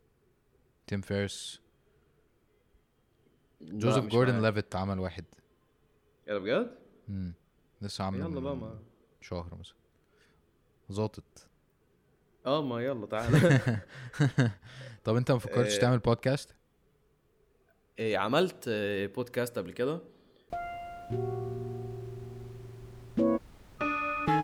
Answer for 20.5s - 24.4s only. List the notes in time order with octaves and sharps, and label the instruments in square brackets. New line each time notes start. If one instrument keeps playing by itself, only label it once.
[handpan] F5
A#2 F#4 G4
A#3 C4 E4 B4 C#5
[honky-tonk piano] D4 [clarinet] D#6
[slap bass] D#3 [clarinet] A4 [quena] G#5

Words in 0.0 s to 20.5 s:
تيم فيرس جوزيف جوردن. ليفيت عمل واحد. إيه ده بجد؟ امم لسه عامله يلا بقى ما. شهر مثلا. ظابط. آه ما يلا تعالى طب انت ما فكرتش آه. تعمل بودكاست إيه، عملت آه، بودكاست قبل كده.